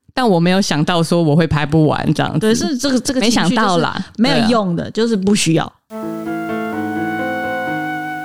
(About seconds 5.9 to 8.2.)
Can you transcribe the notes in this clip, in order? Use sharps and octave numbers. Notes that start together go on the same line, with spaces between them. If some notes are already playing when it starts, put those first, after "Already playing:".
Already playing: A3 E5
E3
E3 F5
A3
G#2 F#5
E3
C4
C4
D#3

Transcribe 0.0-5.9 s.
但我没有想到说我会拍不完这样子。对，是这个这个没想到啦，没有用的，就是不需要。